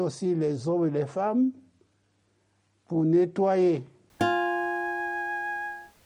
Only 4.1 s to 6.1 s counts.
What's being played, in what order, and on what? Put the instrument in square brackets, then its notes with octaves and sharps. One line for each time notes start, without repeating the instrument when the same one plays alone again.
[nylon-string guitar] F4 [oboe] G#5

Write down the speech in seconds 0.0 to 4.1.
aussi les hommes et les femmes pour nettoyer